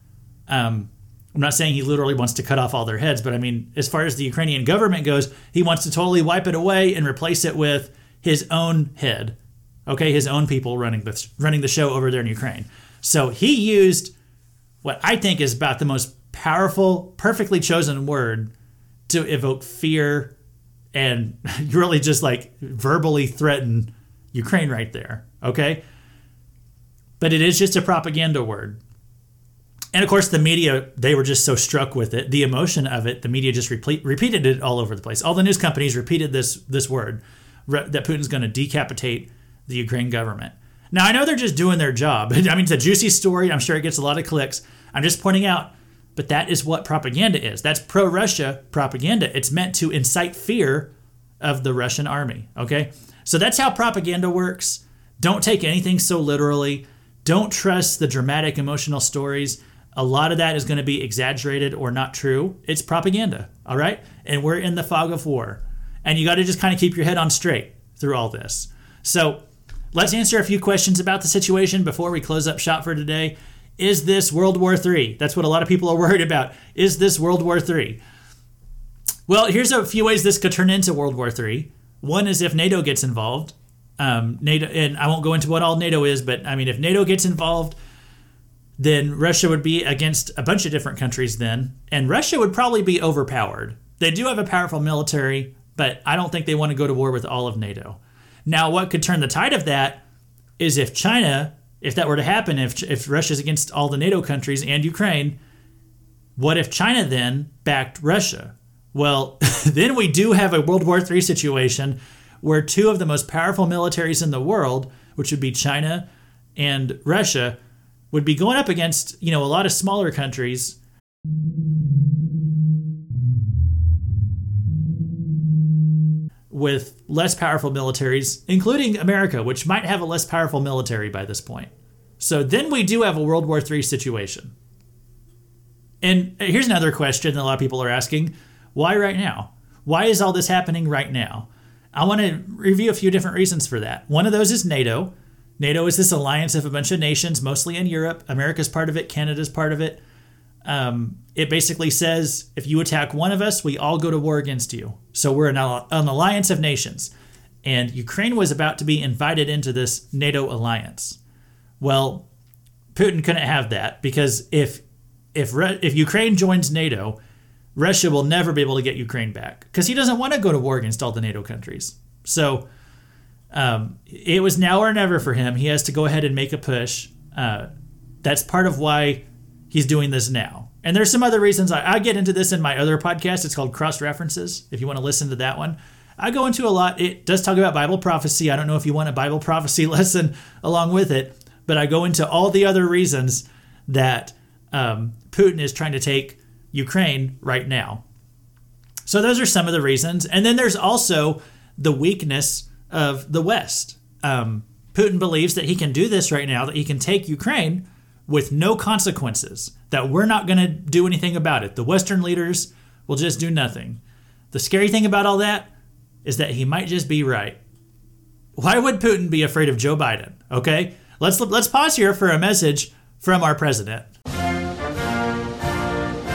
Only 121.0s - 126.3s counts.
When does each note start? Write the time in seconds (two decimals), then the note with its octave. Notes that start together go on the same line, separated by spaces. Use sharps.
121.25 D#3
121.44 E3
121.63 D#3
121.81 C#3
122.00 D#3
122.20 E3
122.39 D#3
123.10 A#2
123.15 B2
123.34 G#2
123.53 E2
123.73 E2
123.91 F#2
124.06 A#2
124.10 G#2
124.30 F#2
124.48 G#2
124.68 D#3
124.86 E3
125.05 E3
125.25 D#3
125.43 D#3